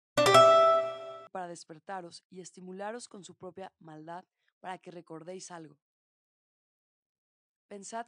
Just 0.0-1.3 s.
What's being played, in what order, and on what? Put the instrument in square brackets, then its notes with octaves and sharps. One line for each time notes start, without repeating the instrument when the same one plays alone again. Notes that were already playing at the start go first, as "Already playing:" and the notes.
[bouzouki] D4
G4
E5